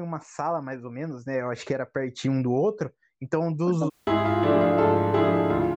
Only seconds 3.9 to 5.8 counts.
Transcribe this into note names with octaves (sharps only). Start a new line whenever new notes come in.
G#2 E4 G#4
F4
F3 A3 D4 E4
G#4
F4
G#2 F4 A4
F3 A3 D4 E4 G#4
D2 F4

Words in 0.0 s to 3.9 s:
em uma sala mais ou menos, né? Eu acho que era pertinho um do outro. Então, dos,